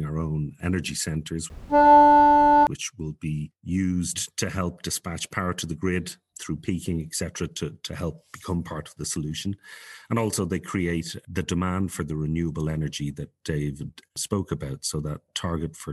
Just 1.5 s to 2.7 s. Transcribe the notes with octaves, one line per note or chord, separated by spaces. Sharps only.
D4